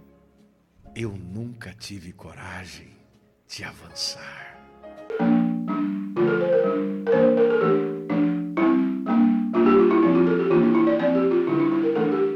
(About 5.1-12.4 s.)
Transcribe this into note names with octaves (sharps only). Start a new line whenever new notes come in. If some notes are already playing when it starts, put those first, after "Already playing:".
Already playing: A4
F3 A#3 D4
G3 D4
D3 F3 A3 F4
A4
C5
A#4
G3 D4
A#4
E3 A#3 D4 C5
A#4
A4
E3 A3 D4 G4
F3 A3 D4
G3 C4 E4
G3 A#3 D4
G3 A#3 D4 F4
G4
F4
E4
F3 C4 E4
F4
A4
G4
E3 A#3 D4 F4
E4
E4
D5
F3 C4 D5
G4
F4
D3 G3 D4 E4
E4
E4
A#4
E3 A3 D4 A4
G4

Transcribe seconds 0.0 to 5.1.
Eu nunca tive coragem de avançar.